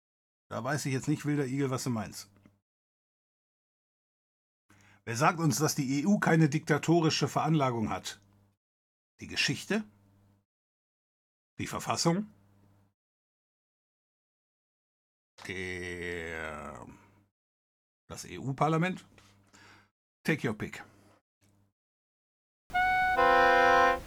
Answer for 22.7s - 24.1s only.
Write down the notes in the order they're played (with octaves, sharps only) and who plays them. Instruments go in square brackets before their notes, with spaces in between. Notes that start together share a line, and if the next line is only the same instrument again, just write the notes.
[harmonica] F#5
C4 F4 B4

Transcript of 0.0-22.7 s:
Da weiß ich jetzt nicht, Wilder Igel, was du meinst. Wer sagt uns, dass die EU keine diktatorische Veranlagung hat? Die Geschichte? Die Verfassung? Der, das EU-Parlament? Take your pick.